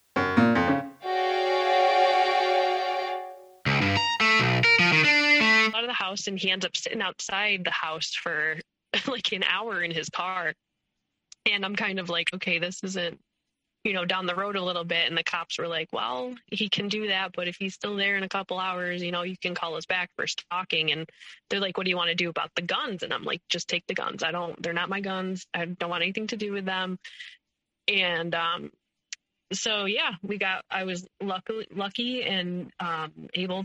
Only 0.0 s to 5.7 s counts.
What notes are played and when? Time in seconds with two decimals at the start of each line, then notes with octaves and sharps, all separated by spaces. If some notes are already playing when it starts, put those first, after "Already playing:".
0.16 F#2
0.37 A#2
0.55 F2
0.67 C#3
1.05 F#4 G#4 C#5 D5 F5 G5
3.66 C#2
3.81 G2
3.97 A#5
4.21 A3
4.39 B1
4.64 A#4
4.79 F3
4.92 D#3
5.04 D4
5.41 A3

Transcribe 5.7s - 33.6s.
out of the house and he ends up sitting outside the house for like an hour in his car. And I'm kind of like, okay, this isn't you know, down the road a little bit. And the cops were like, well, he can do that. But if he's still there in a couple hours, you know, you can call us back for stalking. And they're like, what do you want to do about the guns? And I'm like, just take the guns. I don't, they're not my guns. I don't want anything to do with them. And, um, so yeah, we got, I was lucky, lucky and, um, able